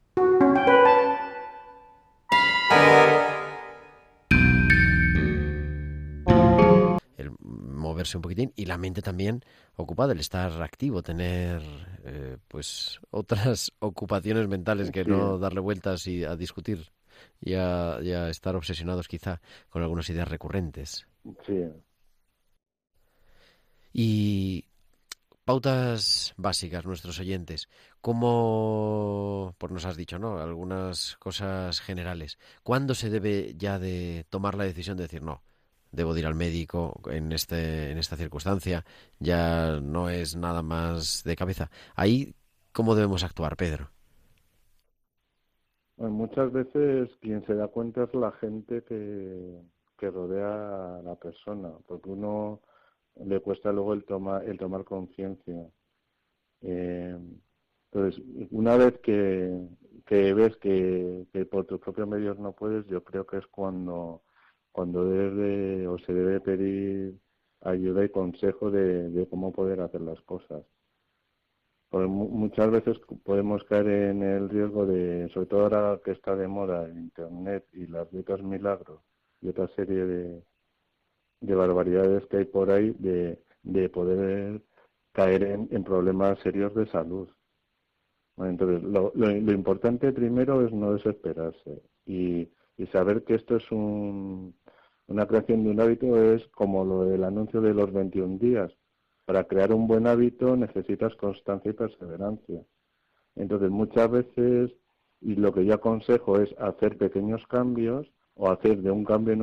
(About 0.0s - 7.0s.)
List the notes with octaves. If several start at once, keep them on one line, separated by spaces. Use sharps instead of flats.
F#4
C#4
G5
B4
A5
F5 B5
D3 B3 G4 A4 A#4 D#5 G#5
E1 B1 G6 D7 D#7
G6 A6 C#7
D2
D2 A2 F3
E3 F#3 G#4